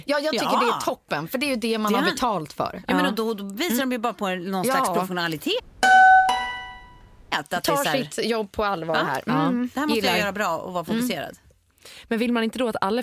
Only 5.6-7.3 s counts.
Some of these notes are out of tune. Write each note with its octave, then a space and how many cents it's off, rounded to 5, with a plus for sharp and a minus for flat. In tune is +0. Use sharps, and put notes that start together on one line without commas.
F#5 +35
B5 -5